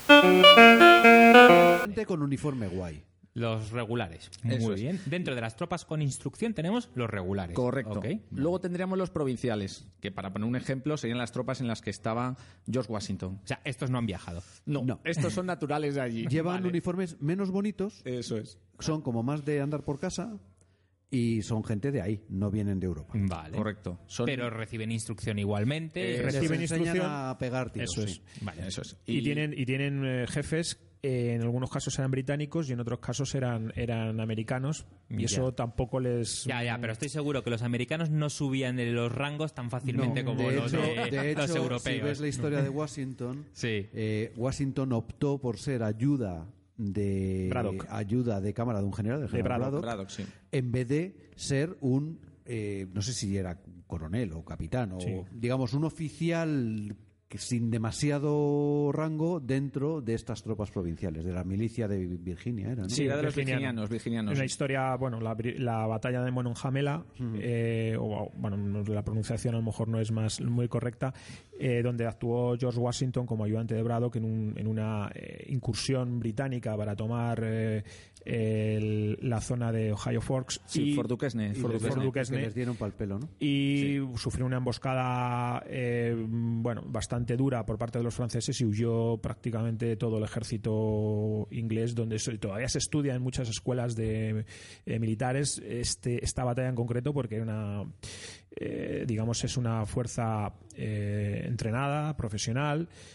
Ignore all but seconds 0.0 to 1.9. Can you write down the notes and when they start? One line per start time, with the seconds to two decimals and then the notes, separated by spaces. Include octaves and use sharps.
0.09 D4
0.23 F#3
0.43 D5
0.57 A#3
0.80 F4
1.04 A#3
1.34 B3
1.49 F3